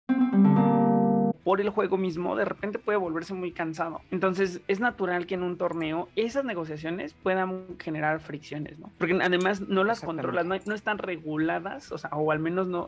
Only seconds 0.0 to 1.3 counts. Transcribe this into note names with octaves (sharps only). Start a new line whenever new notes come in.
C4
C4
G3
D3
A#2